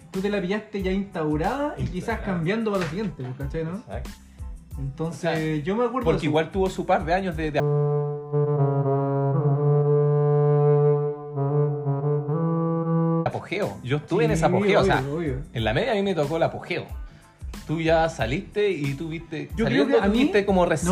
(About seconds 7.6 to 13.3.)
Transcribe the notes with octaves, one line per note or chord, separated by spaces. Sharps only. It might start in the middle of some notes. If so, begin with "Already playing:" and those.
Already playing: D3
D3
D3
C#3
C#3
E3
D3
C#3
D3
D3
C#3
D3
C#3
D3
D3
E3
E3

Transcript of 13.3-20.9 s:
apogeo. Yo estuve en ese apogeo, o sea, obvio, en la media a mí me tocó el apogeo. Tú ya saliste y tú viste. Yo creo que a mí, como recién.